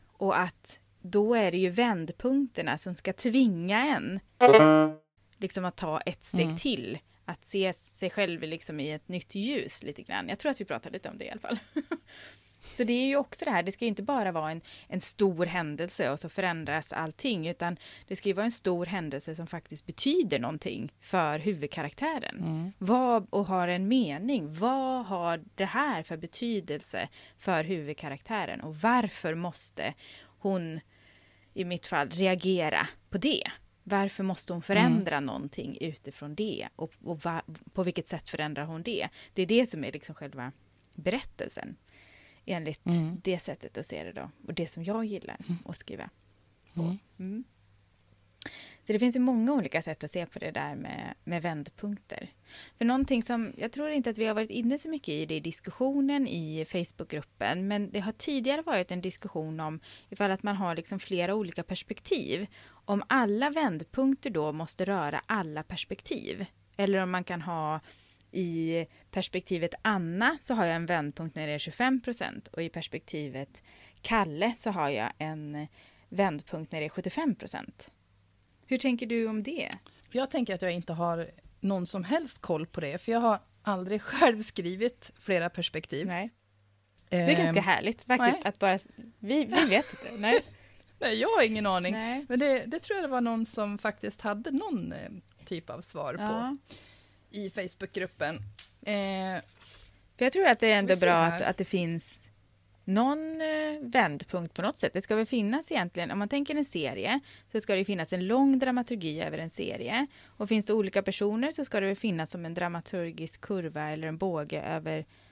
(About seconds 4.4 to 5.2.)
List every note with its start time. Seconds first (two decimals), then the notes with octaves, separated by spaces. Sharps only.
4.42 B3
4.47 C#3
4.53 A3
4.59 D#3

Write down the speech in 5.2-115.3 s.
liksom att ta ett steg Mm. till. Att se sig själv liksom i ett nytt ljus lite grann. Jag tror att vi pratar lite om det i alla fall. Så det är ju också det här, det ska inte bara vara en, en stor händelse och så förändras allting, utan det ska ju vara en stor händelse som faktiskt betyder någonting för huvudkaraktären. Mm. Vad, och har en mening. Vad har det här för betydelse för huvudkaraktären och varför måste hon, i mitt fall, reagera på det? Varför måste hon förändra någonting utifrån det? Och, och va, på vilket sätt förändrar hon det? Det är det som är liksom själva berättelsen. Enligt Mm. det sättet att se det då. Och det som jag gillar att skriva på. Mm. Mm. Så det finns ju många olika sätt att se på det där med, med vändpunkter. För någonting som, jag tror inte att vi har varit inne så mycket i det i diskussionen i Facebookgruppen, men det har tidigare varit en diskussion om ifall att man har liksom flera olika perspektiv. Om alla vändpunkter då måste röra alla perspektiv. Eller om man kan ha i perspektivet Anna så har jag en vändpunkt när det är 25 procent och i perspektivet Kalle så har jag en vändpunkt när det är 75 procent. Hur tänker du om det? Jag tänker att jag inte har någon som helst koll på det, för jag har aldrig själv skrivit flera perspektiv. Nej. Det är ganska Ehm, härligt faktiskt nej. att bara... Vi, vi vet inte. Nej. Nej, jag har ingen aning. Nej. Men det, det tror jag det var någon som faktiskt hade någon eh, typ av svar på Ja. I Facebookgruppen. Eh, För jag tror att det är ändå bra att, att det finns någon eh, vändpunkt på något sätt. Det ska väl finnas egentligen, om man tänker en serie, så ska det finnas en lång dramaturgi över en serie. Och finns det olika personer så ska det väl finnas som en dramaturgisk kurva eller en båge över